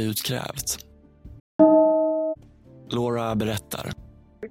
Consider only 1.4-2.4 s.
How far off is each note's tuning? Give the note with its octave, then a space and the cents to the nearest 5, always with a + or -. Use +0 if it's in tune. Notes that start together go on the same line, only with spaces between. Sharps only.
D#4 +0 D#5 +35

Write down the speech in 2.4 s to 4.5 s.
Laura berättar.